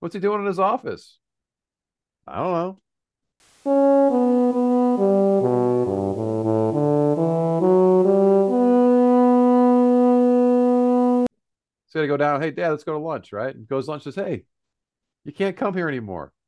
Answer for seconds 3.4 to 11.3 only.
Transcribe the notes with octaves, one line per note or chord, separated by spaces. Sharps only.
C#4
B3
B3
G3
B2
G2
A2
A2
D3
E3
F#3
G3
B3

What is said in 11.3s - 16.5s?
He's got to go down. Hey, Dad, let's go to lunch, right? And goes lunch. Says, Hey, you can't come here anymore,